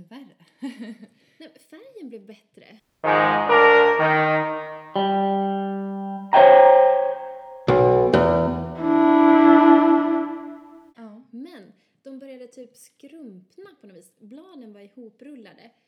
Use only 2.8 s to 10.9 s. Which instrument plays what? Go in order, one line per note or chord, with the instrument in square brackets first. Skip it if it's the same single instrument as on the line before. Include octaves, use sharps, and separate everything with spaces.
[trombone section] G#2 D#3 F3 G#3
D2 D4 A#4
D#3
[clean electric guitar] G3
C5 C#5 E5 G5 A#5
[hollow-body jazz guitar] B1
E2
[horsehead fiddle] D4 E4